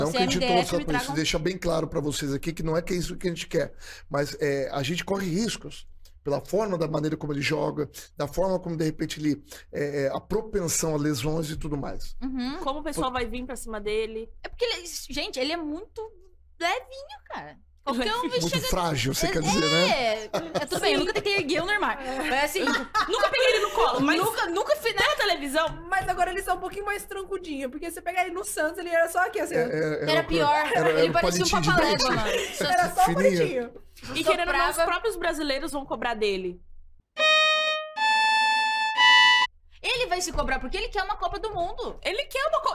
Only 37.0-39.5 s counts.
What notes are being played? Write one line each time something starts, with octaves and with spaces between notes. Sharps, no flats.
D#5
A5
A5 B5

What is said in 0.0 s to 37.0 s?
Não Se que é a gente MDF, torça pra isso. Deixa bem claro pra vocês aqui que não é que é isso que a gente quer. Mas é, a gente corre riscos pela forma da maneira como ele joga, da forma como de repente ele. é, é, a propensão a lesões e tudo mais. Uhum. Como o pessoal vai vir pra cima dele. É porque, ele, gente, ele é muito levinho, cara. Qualquer um Muito chegar... frágil, você quer dizer, né? É, é tudo bem, eu nunca tentei erguer o Neymar. Mas assim, Nunca peguei ele no colo, mas nunca, nunca fiz nada. na televisão. Mas agora eles são um pouquinho mais trancudinhos, porque você pegar ele no Santos, ele era só aqui, assim. É, é, Era pior. era- era ele parecia um papalégua, mano. era só um. E querendo ou não, os próprios brasileiros vão cobrar dele.